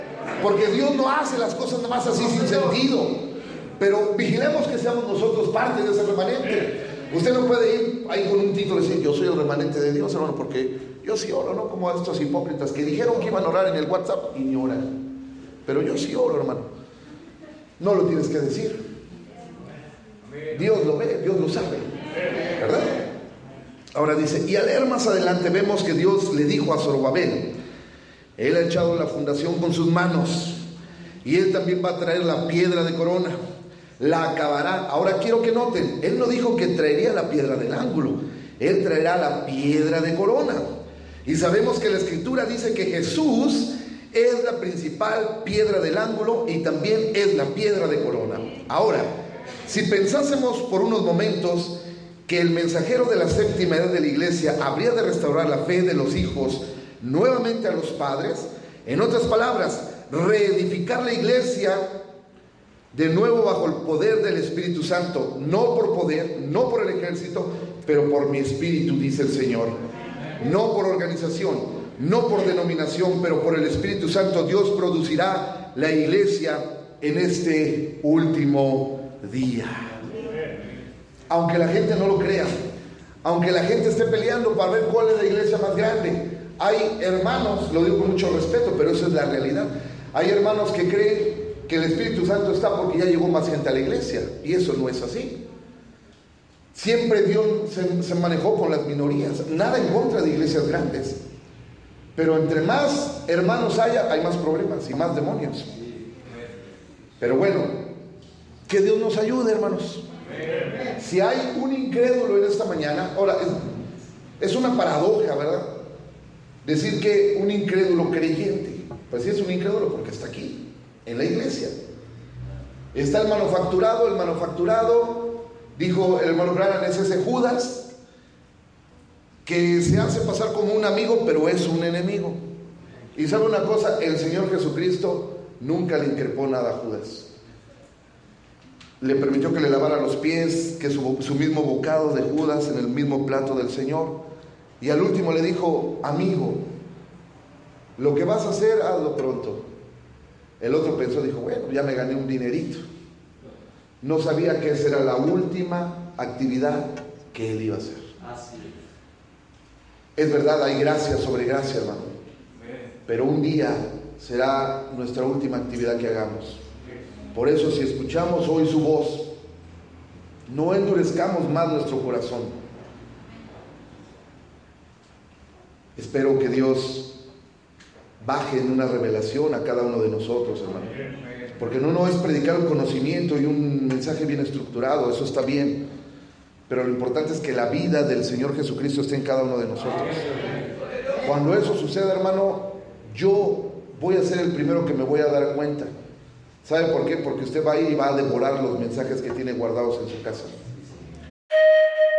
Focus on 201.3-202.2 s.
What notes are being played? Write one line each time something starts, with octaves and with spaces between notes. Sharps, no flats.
D#5
D#5